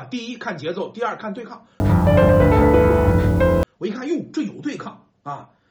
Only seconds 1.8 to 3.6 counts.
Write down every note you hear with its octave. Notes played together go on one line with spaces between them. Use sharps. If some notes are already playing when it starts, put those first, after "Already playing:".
Already playing: G1 C2
F2
D3 D5
C5
G1
C5
D2 B4
A4
D2
B4
E3 B4
E3
F1
F1
C5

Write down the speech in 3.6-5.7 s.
我一看，哟，这有对抗啊，